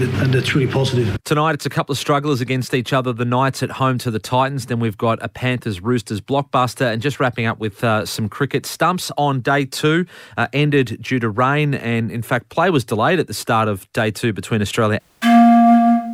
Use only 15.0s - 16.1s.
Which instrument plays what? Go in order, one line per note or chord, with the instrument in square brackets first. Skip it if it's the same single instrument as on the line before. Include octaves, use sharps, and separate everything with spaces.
[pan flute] A#3